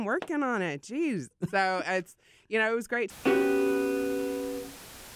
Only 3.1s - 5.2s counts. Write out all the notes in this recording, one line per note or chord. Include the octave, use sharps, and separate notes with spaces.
B3 C#4 F#4 G4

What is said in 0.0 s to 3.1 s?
working on it. Jeez. So it's you know it was great